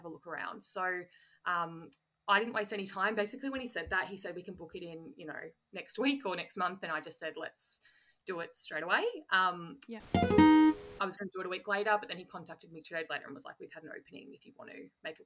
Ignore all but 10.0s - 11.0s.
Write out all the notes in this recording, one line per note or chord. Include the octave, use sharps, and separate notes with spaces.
F5
B4
G#4
D#4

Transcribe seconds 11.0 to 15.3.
I was going to do it a week later, but then he contacted me two days later and was like, "We've had an opening if you want to make it